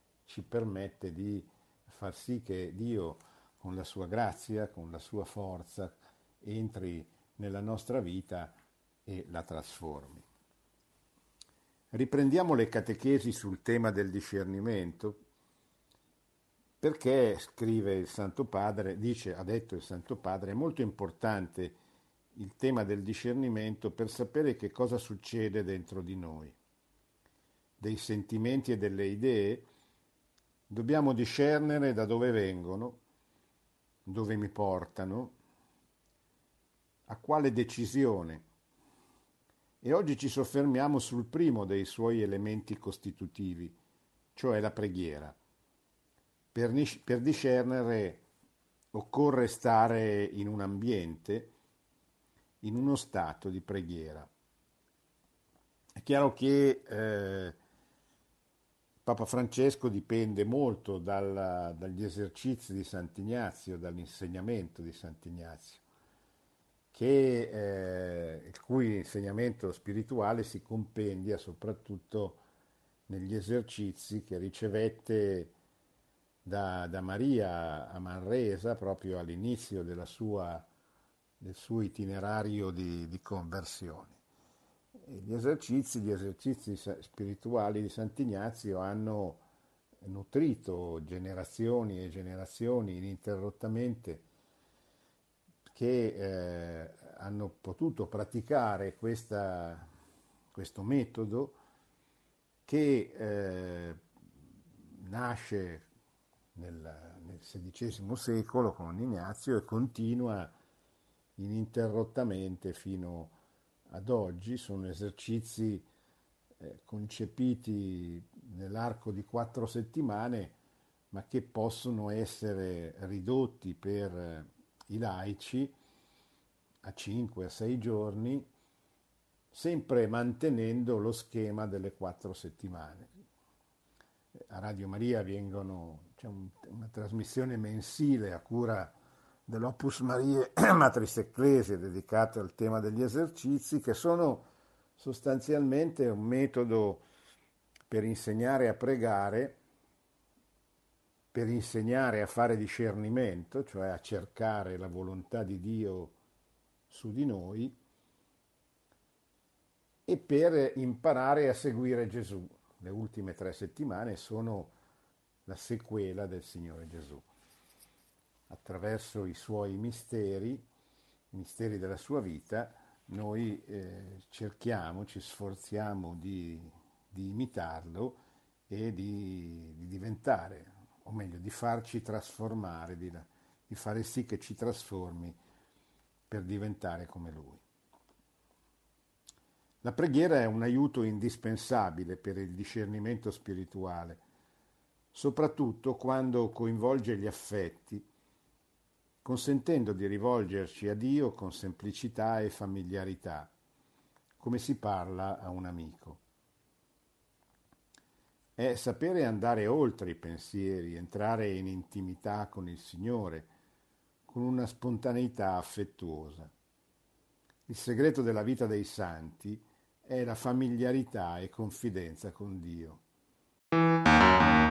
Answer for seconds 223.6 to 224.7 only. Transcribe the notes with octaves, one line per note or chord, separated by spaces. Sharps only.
E3
D#2
F#2
D#2